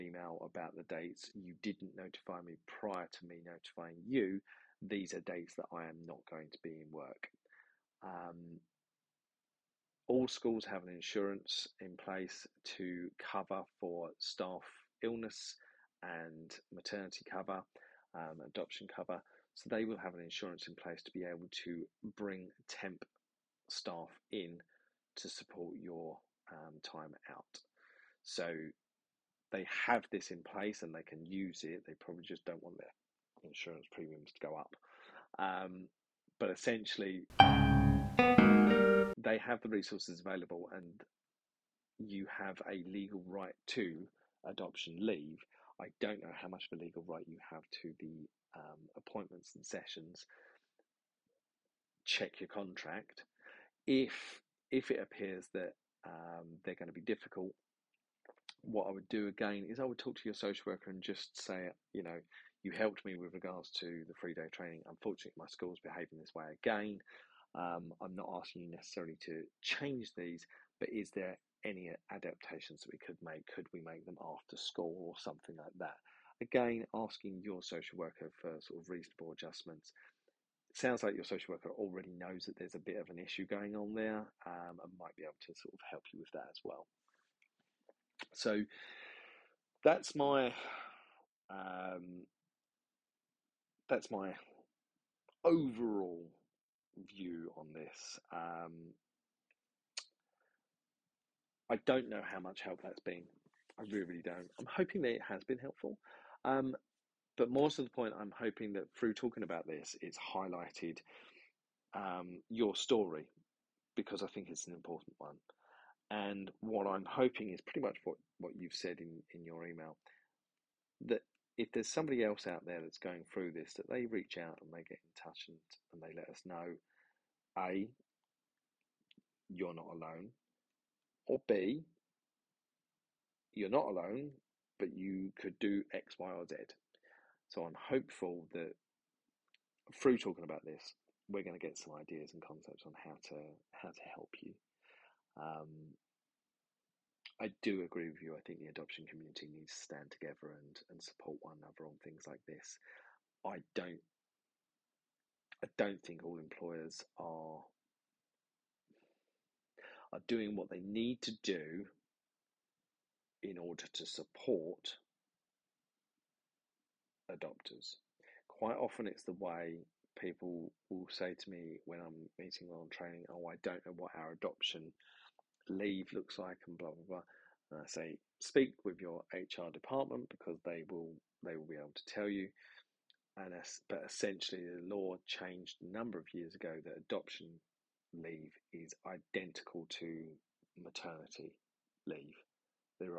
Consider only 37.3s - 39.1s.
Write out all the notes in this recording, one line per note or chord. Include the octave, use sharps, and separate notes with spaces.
C2 G#2 C#3 G5
B3
G#3 A#3 D#4 F#4
G3 A#4